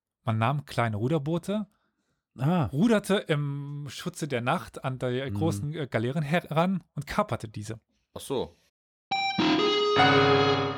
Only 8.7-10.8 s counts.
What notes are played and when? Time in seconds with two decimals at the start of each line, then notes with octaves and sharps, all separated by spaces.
9.12 G5
9.40 D#4 F4
9.59 G#4
9.96 G#1 C#3 F#5